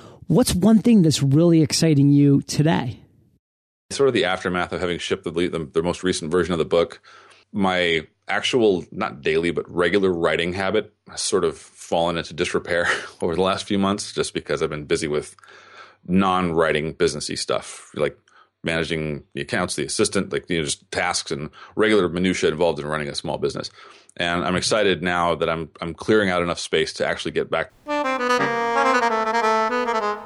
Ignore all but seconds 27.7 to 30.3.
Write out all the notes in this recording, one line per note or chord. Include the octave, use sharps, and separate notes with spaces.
D4
C4
B3
B3
C#3 G3 A#3
C#4
C4
B3
A#3
A3
A3
A#3
A3
B3
A#3
A3
G#3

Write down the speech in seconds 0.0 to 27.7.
What's one thing that's really exciting you today? Sort of the aftermath of having shipped the, the, the most recent version of the book, my actual, not daily, but regular writing habit has sort of fallen into disrepair over the last few months just because I've been busy with non writing businessy stuff, like managing the accounts, the assistant, like you know, just tasks and regular minutia involved in running a small business. And I'm excited now that I'm I'm clearing out enough space to actually get back